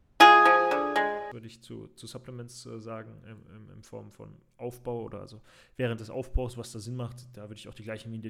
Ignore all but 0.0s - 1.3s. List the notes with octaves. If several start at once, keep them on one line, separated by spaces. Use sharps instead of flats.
G#3 F4 G#4
F3
D3
G#3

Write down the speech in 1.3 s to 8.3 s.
würde ich zu, zu Supplements äh, sagen, in, in, Form von Aufbau oder also während des Aufbaus, was da Sinn macht, da würde ich auch die gleiche Linie